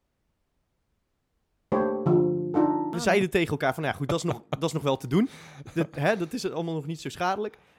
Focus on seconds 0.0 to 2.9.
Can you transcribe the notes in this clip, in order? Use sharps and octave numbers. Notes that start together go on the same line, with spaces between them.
A3 A#3 D4 G4 C5 C#5
D3 F3
D4 D#4 F4 A4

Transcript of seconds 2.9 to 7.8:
we zeiden tegen elkaar van, ja goed, dat is nog, dat is nog wel te doen. Dat, hè, dat is allemaal nog niet zo schadelijk.